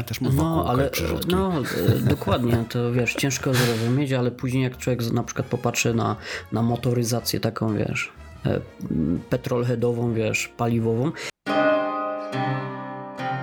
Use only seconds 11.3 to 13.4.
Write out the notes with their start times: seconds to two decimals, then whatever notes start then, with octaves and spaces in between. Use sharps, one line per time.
11.46 G#3 D4 G4 C5 D#5
12.32 C3 G3 D4
13.18 C3 F3 C4